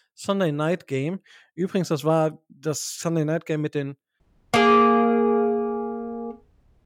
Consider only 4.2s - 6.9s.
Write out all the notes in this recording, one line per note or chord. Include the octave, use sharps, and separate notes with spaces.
A#3 G#4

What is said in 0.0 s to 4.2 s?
Sunday Night Game. Übrigens, das war das Sunday Night Game mit den